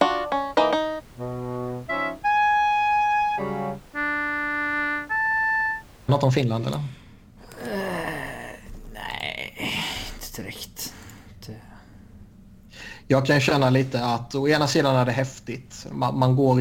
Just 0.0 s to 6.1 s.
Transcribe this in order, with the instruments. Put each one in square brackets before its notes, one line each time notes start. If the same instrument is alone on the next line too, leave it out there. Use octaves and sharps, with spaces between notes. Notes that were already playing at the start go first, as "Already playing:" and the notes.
[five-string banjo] D4 F4 F#4
C#4
E3 A#3 D#4 D#5
D#4
[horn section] B2
F3 C#4 D#4 F4 E5
G#5
C#3 F#3 G3
[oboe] D4
A5